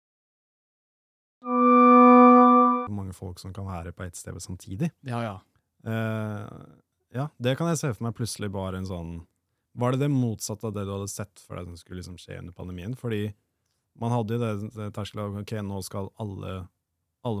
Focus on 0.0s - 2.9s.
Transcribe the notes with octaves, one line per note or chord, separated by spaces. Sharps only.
B3 D6